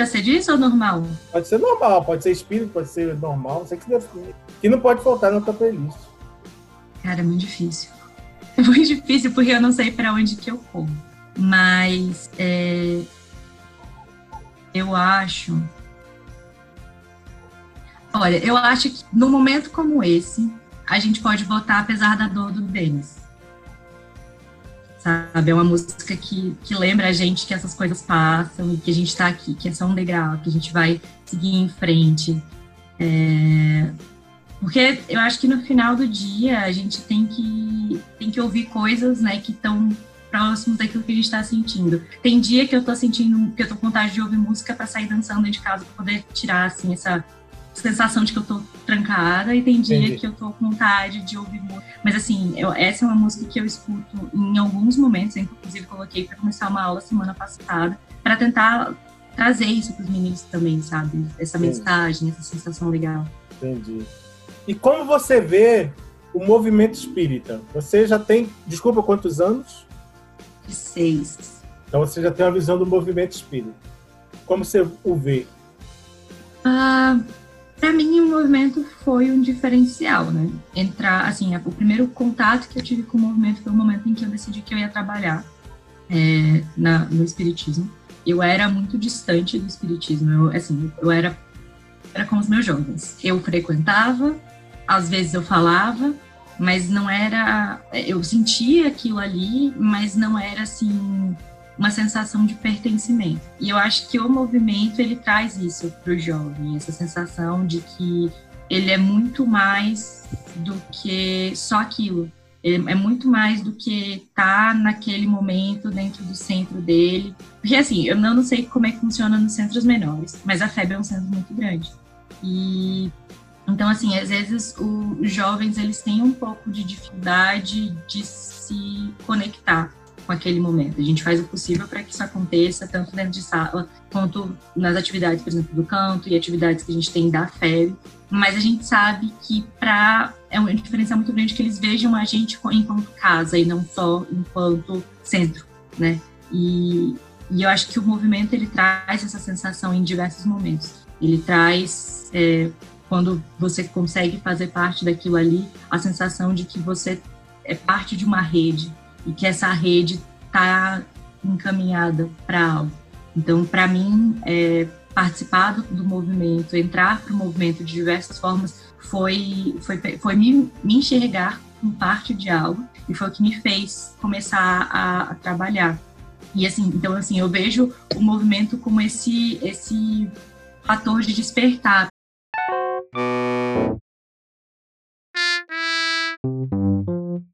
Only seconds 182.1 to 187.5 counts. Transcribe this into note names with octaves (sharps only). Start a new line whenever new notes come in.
F#5 A5
F#4 C5
B2 D6
B1 F#2 A2
F4
E4
C3
G2
F3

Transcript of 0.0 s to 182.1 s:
você diz ou normal? Pode ser normal, pode ser espírito, pode ser normal, não sei o que define. Que não pode faltar na tua playlist. Cara, é muito difícil. É muito difícil porque eu não sei para onde que eu corro. Mas é, eu acho. Olha, eu acho que num momento como esse, a gente pode votar apesar da dor do Denis. Sabe? É uma música que, que lembra a gente que essas coisas passam e que a gente está aqui, que é só um degrau, que a gente vai seguir em frente. É, porque eu acho que no final do dia a gente tem que, tem que ouvir coisas né, que estão próximos daquilo que a gente está sentindo. Tem dia que eu tô sentindo, que eu tô com vontade de ouvir música para sair dançando de casa, para poder tirar assim essa sensação de que eu tô trancada e tem dia Entendi. que eu tô com vontade de ouvir música. Mas assim, eu- essa é uma música que eu escuto em alguns momentos, eu, inclusive coloquei para começar uma aula semana passada, para tentar trazer isso para os meninos também, sabe? Essa Sim. mensagem, essa sensação legal. Entendi. E como você vê o movimento espírita? Você já tem, desculpa, quantos anos? De seis. Então você já tem uma visão do movimento espírita. Como você o vê? Ah, para mim, o movimento foi um diferencial, né? Entrar, assim, o primeiro contato que eu tive com o movimento foi o momento em que eu decidi que eu ia trabalhar é, na, no espiritismo. Eu era muito distante do espiritismo, eu, assim, eu era, era com os meus jovens. Eu frequentava, às vezes eu falava, mas não era. Eu sentia aquilo ali, mas não era assim uma sensação de pertencimento. E eu acho que o movimento ele traz isso para o jovem, essa sensação de que ele é muito mais do que só aquilo. Ele é muito mais do que estar naquele momento dentro do centro dele. Porque assim, eu não, não sei como é que funciona nos centros menores, mas a FEB é um centro muito grande. E então assim, às vezes os jovens eles têm um pouco de dificuldade de se conectar com aquele momento. A gente faz o possível para que isso aconteça, tanto dentro de sala, quanto nas atividades, por exemplo, do canto e atividades que a gente tem da FEB. Mas a gente sabe que para é uma diferença muito grande que eles vejam a gente enquanto casa e não só enquanto centro, né? E, e eu acho que o movimento ele traz essa sensação em diversos momentos. Ele traz é, quando você consegue fazer parte daquilo ali, a sensação de que você é parte de uma rede e que essa rede está encaminhada para algo. Então, para mim, é, participar do, movimento, entrar para o movimento de diversas formas, foi, foi, foi me, me enxergar como parte de algo e foi o que me fez começar a, a trabalhar. E assim, então assim, eu vejo o movimento como esse esse fator de despertar